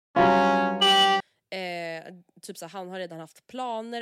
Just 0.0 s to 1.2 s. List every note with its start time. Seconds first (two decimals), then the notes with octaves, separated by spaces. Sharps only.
0.16 G2 F#3 C#4 F4
0.81 G4 F#7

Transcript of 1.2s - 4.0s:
Eh, typ så här, han har redan haft planer.